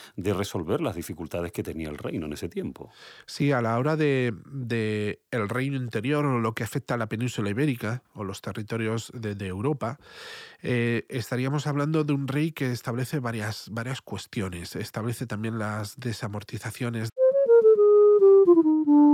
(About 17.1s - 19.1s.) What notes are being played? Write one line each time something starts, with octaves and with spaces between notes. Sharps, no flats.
C5
C#5
A#4
A4
G#4
G4
F4
E4
D#4
D4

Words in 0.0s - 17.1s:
de resolver las dificultades que tenía el reino en ese tiempo. Sí, a la hora de, el reino interior o lo que afecta a la península ibérica o los territorios de, Europa, eh, estaríamos hablando de un rey que establece varias, varias cuestiones establece también las desamortizaciones